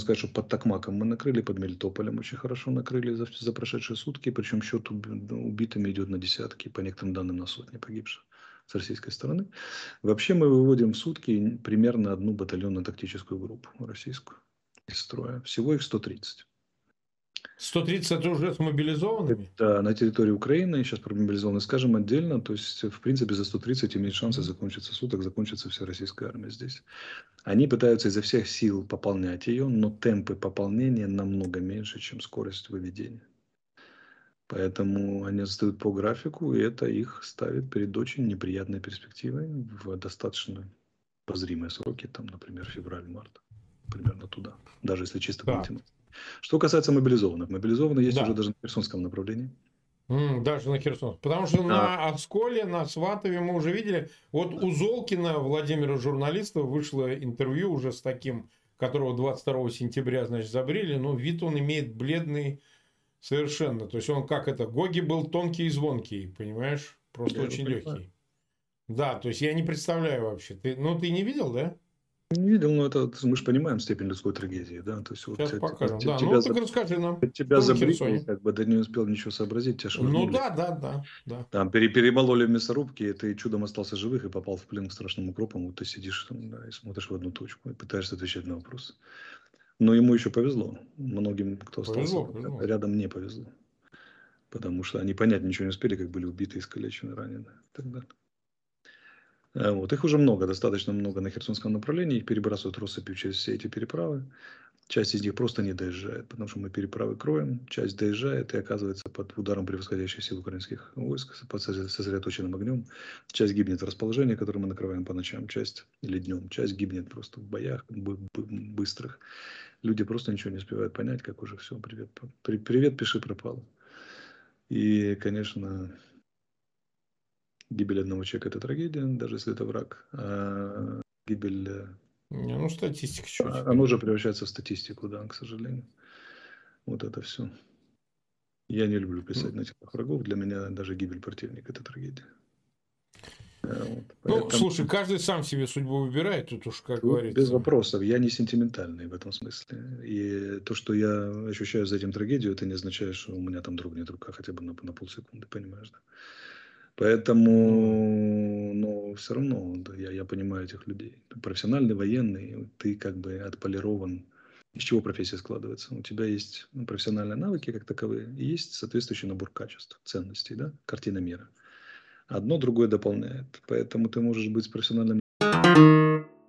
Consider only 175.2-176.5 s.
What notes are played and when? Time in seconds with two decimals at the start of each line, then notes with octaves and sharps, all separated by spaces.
175.41 G#3
175.52 E2
175.64 F3
175.75 D#3